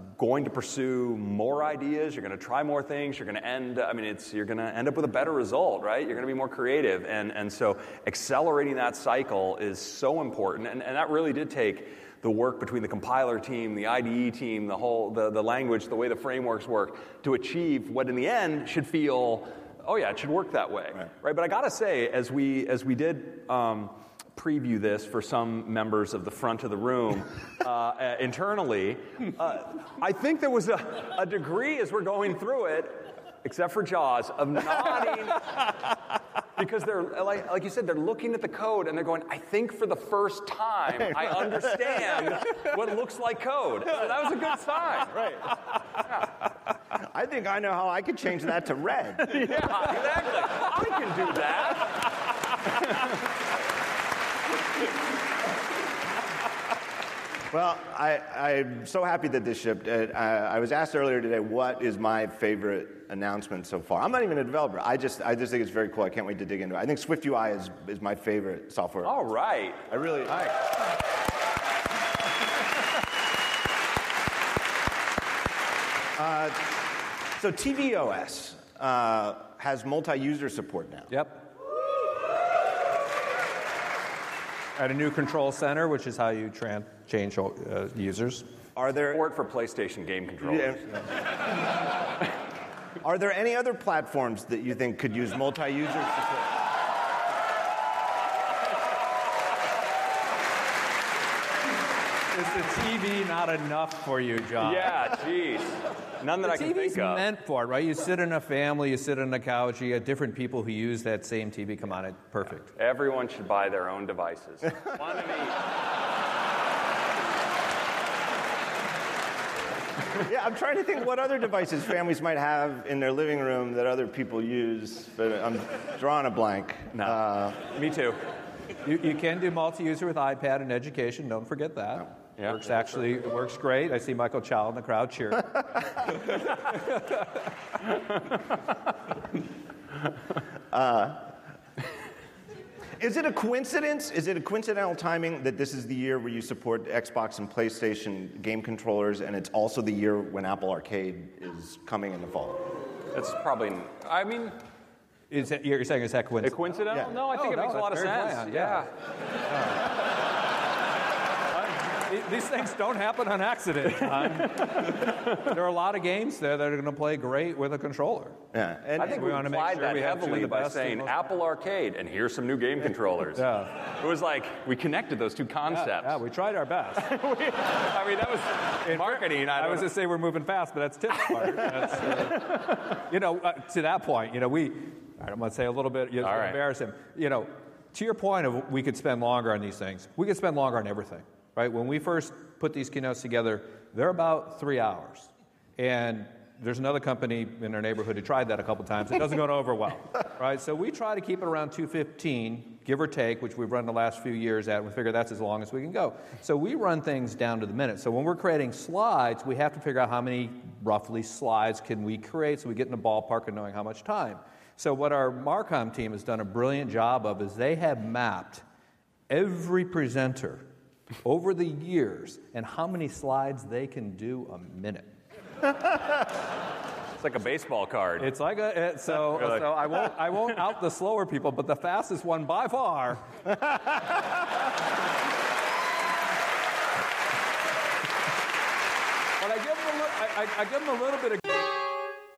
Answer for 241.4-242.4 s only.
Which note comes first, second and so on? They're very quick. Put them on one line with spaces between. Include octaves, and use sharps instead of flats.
G4 C#5 G#4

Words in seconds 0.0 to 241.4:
going to pursue more ideas, you're going to try more things, you're going to end, I mean, it's, you're going to end up with a better result, right? You're going to be more creative. And, and so accelerating that cycle is so important. And, and that really did take the work between the compiler team, the IDE team, the whole, the, the language, the way the frameworks work to achieve what in the end should feel, oh yeah, it should work that way, right? But I got to say, as we, as we did, um, preview this for some members of the front of the room uh, uh, internally. Uh, I think there was a, a degree as we're going through it, except for Joz, of nodding because they're like, like you said, they're looking at the code and they're going, I think for the first time I understand what looks like code. So that was a good sign. Right. I think I know how I could change that to red. Yeah, exactly. I can do that. Well, I, I'm so happy that this shipped. Uh, I, I was asked earlier today what is my favorite announcement so far. I'm not even a developer. I just, I just think it's very cool. I can't wait to dig into it. I think Swift UI is, is my favorite software. All right. I really. Uh, so tvOS uh, has multi-user support now. Yep. At a new control center, which is how you tran- change uh, users. Are there Support for PlayStation game controllers. Are there any other platforms that you think could use multi-user support? Is the TV not enough for you, John? Yeah, jeez. None that The I can TV's think of. meant for it, right? You sit in a family, you sit on a couch, you get different people who use that same TV. Come on, it perfect. Everyone should buy their own devices. One of each. Yeah, I'm trying to think what other devices families might have in their living room that other people use, but I'm drawing a blank. No. Uh, Me too. You, you can do multi-user with iPad and education. Don't forget that. Yeah. Works actually it works great. I see Michael Tchao in the crowd cheering. Uh, is it a coincidence? Is it a coincidental timing that this is the year where you support Xbox and PlayStation game controllers, and it's also the year when Apple Arcade is coming in the fall? That's probably. I mean, Is it, you're saying is that coincidence? coincidental? Yeah. No, I think Oh, it makes a lot of that's very sense. planned, yeah. These things don't happen on accident. John. there are a lot of games there that are going to play great with a controller. Yeah, and I think We we, wanna make applied sure that we have two of heavily the by best and saying Apple Arcade, and here's some new game controllers. Yeah. It was like we connected those two concepts. Yeah, we tried our best. I mean, that was in marketing. I, I was just going say we're moving fast, but that's Tim's part. That's, uh, you know, uh, to that point, you know, we, I'm going to say a little bit, you know, All right. embarrass him. You know, to your point of we could spend longer on these things, we could spend longer on everything, right? When we first put these keynotes together, they're about three hours. And there's another company in our neighborhood who tried that a couple times. It doesn't go over well, right? So we try to keep it around 215, give or take, which we've run the last few years at. And we figure that's as long as we can go. So we run things down to the minute. So when we're creating slides, we have to figure out how many roughly slides can we create so we get in the ballpark of knowing how much time. So what our Marcom team has done a brilliant job of is they have mapped every presenter over the years and how many slides they can do a minute. It's like a baseball card. It's like a it, so. Really? So I won't I won't out the slower people, but the fastest one by far. But I give him a li- I, I, I give him a little bit of